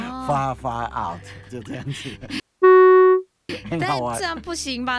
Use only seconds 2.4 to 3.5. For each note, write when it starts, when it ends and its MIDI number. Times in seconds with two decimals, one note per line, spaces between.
2.63 3.15 66